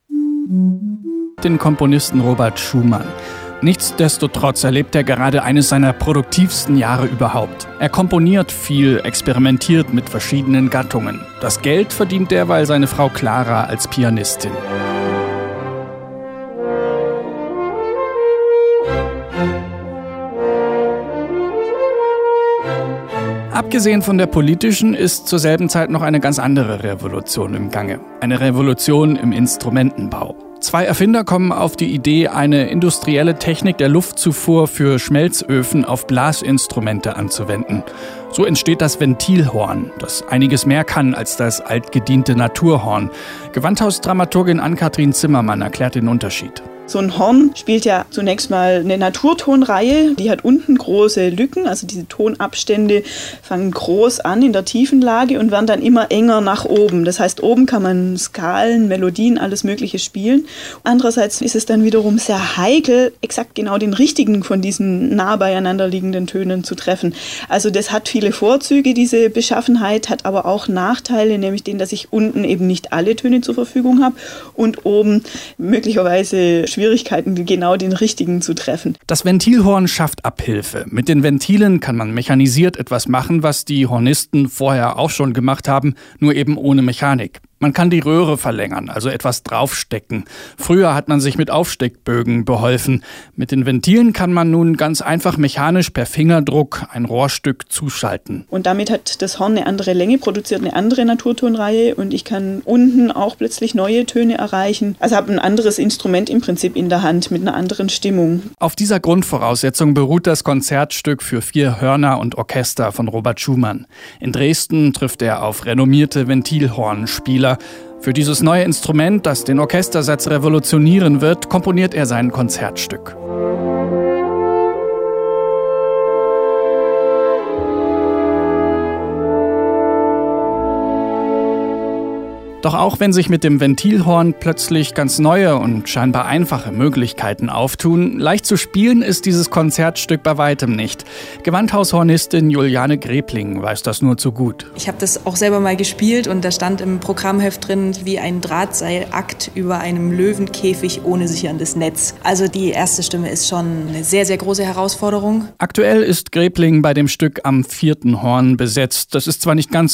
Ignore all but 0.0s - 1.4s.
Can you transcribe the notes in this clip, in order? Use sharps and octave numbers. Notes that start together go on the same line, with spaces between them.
D4
F#3
G#3
E4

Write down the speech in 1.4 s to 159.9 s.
den Komponisten Robert Schumann. Nichtsdestotrotz erlebt er gerade eines seiner produktivsten Jahre überhaupt. Er komponiert viel, experimentiert mit verschiedenen Gattungen. Das Geld verdient er, weil seine Frau Clara als Pianistin. Abgesehen von der politischen ist zur selben Zeit noch eine ganz andere Revolution im Gange. Eine Revolution im Instrumentenbau. Zwei Erfinder kommen auf die Idee, eine industrielle Technik der Luftzufuhr für Schmelzöfen auf Blasinstrumente anzuwenden. So entsteht das Ventilhorn, das einiges mehr kann als das altgediente Naturhorn. Gewandhausdramaturgin Ann-Kathrin Zimmermann erklärt den Unterschied. So ein Horn spielt ja zunächst mal eine Naturtonreihe, die hat unten große Lücken, also diese Tonabstände fangen groß an in der tiefen Lage und werden dann immer enger nach oben. Das heißt, oben kann man Skalen, Melodien, alles Mögliche spielen. Andererseits ist es dann wiederum sehr heikel, exakt genau den richtigen von diesen nah beieinander liegenden Tönen zu treffen. Also das hat viele Vorzüge, diese Beschaffenheit, hat aber auch Nachteile, nämlich den, dass ich unten eben nicht alle Töne zur Verfügung habe und oben möglicherweise Schwierigkeiten, genau den richtigen zu treffen. Das Ventilhorn schafft Abhilfe. Mit den Ventilen kann man mechanisiert etwas machen, was die Hornisten vorher auch schon gemacht haben, nur eben ohne Mechanik. Man kann die Röhre verlängern, also etwas draufstecken. Früher hat man sich mit Aufsteckbögen beholfen. Mit den Ventilen kann man nun ganz einfach mechanisch per Fingerdruck ein Rohrstück zuschalten. Und damit hat das Horn eine andere Länge, produziert eine andere Naturtonreihe und ich kann unten auch plötzlich neue Töne erreichen. Also habe ein anderes Instrument im Prinzip in der Hand mit einer anderen Stimmung. Auf dieser Grundvoraussetzung beruht das Konzertstück für vier Hörner und Orchester von Robert Schumann. In Dresden trifft er auf renommierte Ventilhornspieler Orchester. Für dieses neue Instrument, das den Orchestersatz revolutionieren wird, komponiert er sein Konzertstück. Doch auch wenn sich mit dem Ventilhorn plötzlich ganz neue und scheinbar einfache Möglichkeiten auftun, leicht zu spielen ist dieses Konzertstück bei weitem nicht. Gewandhaushornistin Juliane Grebling weiß das nur zu gut. Ich habe das auch selber mal gespielt und da stand im Programmheft drin wie ein Drahtseilakt über einem Löwenkäfig ohne sicherndes Netz. Also die erste Stimme ist schon eine sehr, sehr große Herausforderung. Aktuell ist Grebling bei dem Stück am vierten Horn besetzt. Das ist zwar nicht ganz